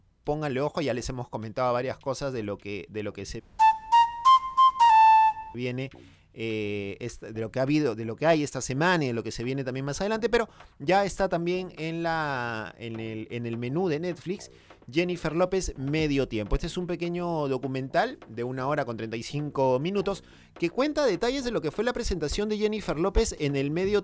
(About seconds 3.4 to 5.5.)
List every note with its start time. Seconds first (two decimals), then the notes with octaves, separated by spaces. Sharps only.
3.60 A5
3.92 A#5
4.25 C6
4.58 C6
4.80 A#5
4.90 A5